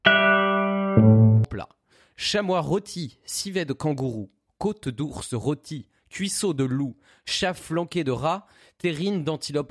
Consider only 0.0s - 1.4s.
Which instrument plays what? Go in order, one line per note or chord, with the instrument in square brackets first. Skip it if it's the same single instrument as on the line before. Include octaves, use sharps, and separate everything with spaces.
[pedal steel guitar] G3 E5 F#6
[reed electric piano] A2